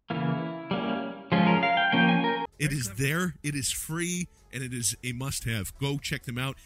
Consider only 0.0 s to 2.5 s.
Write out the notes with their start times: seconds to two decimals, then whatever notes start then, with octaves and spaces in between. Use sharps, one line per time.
0.10 C#3 E3 A#3 E4
0.71 G3 A#3 C#4
1.32 F3 G#3 C#4 F4
1.47 A#4
1.63 F5
1.77 G5
1.92 F3 A#3 C#4 G5
2.08 G#5
2.24 A#4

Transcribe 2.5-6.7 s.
It is there. It is free, and it is a must-have. Go check them out.